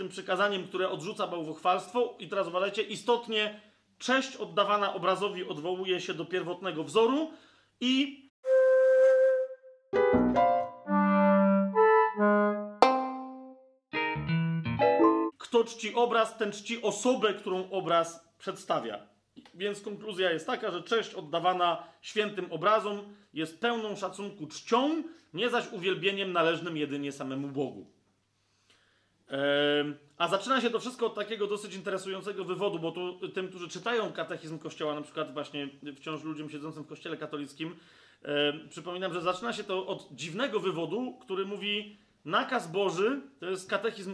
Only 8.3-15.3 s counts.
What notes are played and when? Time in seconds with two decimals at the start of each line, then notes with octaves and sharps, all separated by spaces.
8.45 C5
9.93 G4 G#4 B4
10.13 B1 B2
10.34 C5 D5 F5 B5
10.88 G3 D4
11.75 A4 A5 B5
12.17 G#3 G#4
12.82 C4
13.93 D#4 G#4 A#4
14.15 D2
14.29 E3
14.65 E2 A#2
14.79 C#4 F4 B4 D5 E5 G#5
14.99 E4 A4 C6